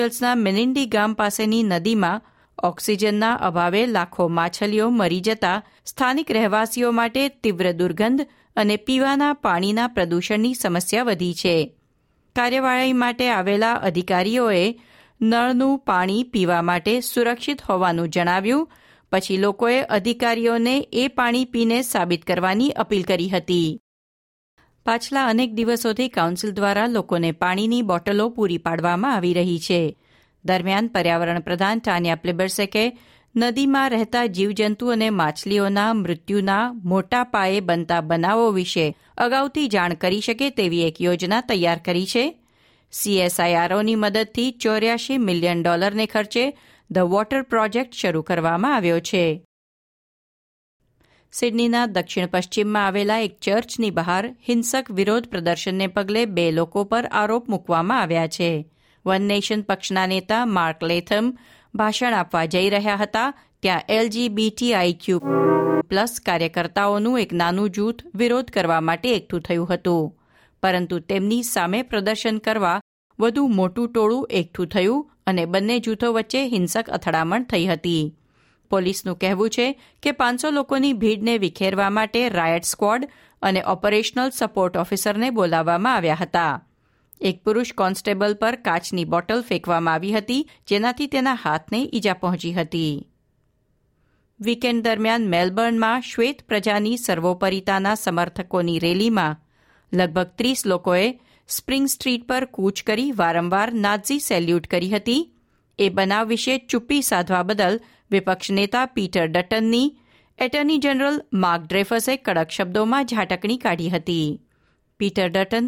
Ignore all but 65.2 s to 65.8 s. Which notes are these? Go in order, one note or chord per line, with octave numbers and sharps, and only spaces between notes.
C3 E3 C#4
D#4
D#4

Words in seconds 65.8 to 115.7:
પ્લસ કાર્યકર્તાઓનું એક નાનું જૂથ વિરોધ કરવા માટે એકઠું થયું હતું. પરંતુ તેમની સામે પ્રદર્શન કરવા વધુ મોટું ટોળું એકઠું થયું અને બંને જૂથો વચ્ચે હિંસક અથડામણ થઈ હતી. પોલીસનું કહેવું છે કે પાંચસો લોકોની ભીડને વિખેરવા માટે રાયટ સ્ક્વોડ અને ઓપરેશનલ સપોર્ટ ઓફિસરને બોલાવવામાં આવ્યા હતા. એક પુરુષ કોન્સ્ટેબલ પર કાચની બોટલ ફેંકવામાં આવી હતી, જેનાથી તેના હાથને ઈજા પહોંચી હતી. વીકેન્ડ દરમિયાન મેલબર્નમાં શ્વેત પ્રજાની સર્વોપરિતાના સમર્થકોની રેલીમાં લગભગ ત્રીસ લોકોએ સ્પ્રિંગ સ્ટ્રીટ પર કૂચ કરી વારંવાર નાઝી સેલ્યુટ કરી હતી. એ બનાવ વિશે ચુપ્પી સાધવા બદલ વિપક્ષ નેતા પીટર ડટનની એટર્ની જનરલ માર્ક ડ્રેફસે કડક શબ્દોમાં ઝાટકણી કાઢી હતી. પીટર ડટન